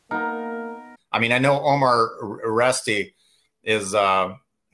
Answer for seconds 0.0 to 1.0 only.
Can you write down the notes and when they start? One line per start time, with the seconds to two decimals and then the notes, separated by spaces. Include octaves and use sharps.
0.11 A#3 B3 D#4 A#4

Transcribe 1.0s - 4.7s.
I mean, I know Omar Uresti is uh,